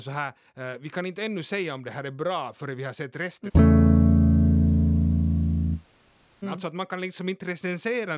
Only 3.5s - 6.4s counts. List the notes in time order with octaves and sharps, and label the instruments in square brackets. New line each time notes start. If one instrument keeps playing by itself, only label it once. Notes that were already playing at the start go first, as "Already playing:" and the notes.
[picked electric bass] E2 C#3 A3